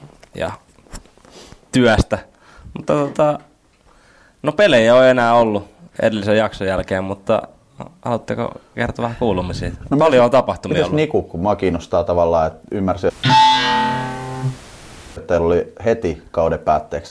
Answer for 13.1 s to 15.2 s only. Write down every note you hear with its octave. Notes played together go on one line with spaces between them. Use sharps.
C3 A5